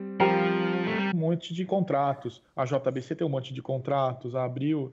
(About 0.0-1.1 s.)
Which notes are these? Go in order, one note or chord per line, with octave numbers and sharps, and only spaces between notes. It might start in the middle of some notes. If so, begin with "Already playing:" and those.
Already playing: G3 C4
F3 G3 C4 G4 A#4
A3
G3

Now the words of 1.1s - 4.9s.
monte de contratos, a JBC tem um monte de contratos, a Abril.